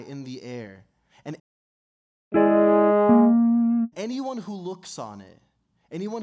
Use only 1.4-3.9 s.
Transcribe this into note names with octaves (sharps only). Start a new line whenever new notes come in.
G#3 E4 G#4 D5
A#3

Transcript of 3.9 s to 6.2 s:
anyone who looks on it, anyone